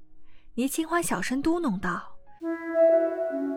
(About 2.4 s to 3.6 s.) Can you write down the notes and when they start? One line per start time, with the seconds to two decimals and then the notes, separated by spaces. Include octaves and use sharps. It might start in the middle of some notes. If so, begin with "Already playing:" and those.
2.41 E4
2.74 E5
2.91 F#4
3.31 C#4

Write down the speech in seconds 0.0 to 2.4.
倪清欢小声嘟哝道，